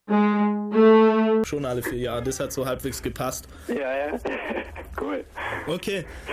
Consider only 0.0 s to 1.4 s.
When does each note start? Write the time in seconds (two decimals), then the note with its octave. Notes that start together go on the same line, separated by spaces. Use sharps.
0.11 G#3
0.73 A3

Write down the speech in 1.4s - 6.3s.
ich schon alle vier Jahre, das hat so halbwegs gepasst. Ja, ja. cool. Okay.